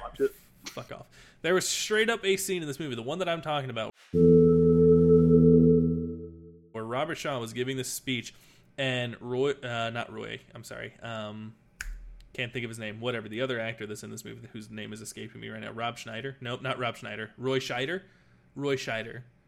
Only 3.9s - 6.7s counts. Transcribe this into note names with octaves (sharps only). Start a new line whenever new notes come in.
E2 A4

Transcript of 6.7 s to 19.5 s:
where Robert Shaw was giving this speech, and Roy, uh, not Roy, I'm sorry, um, can't think of his name. Whatever the other actor that's in this movie, whose name is escaping me right now, Rob Schneider. Nope, not Rob Schneider. Roy Scheider. Roy Scheider,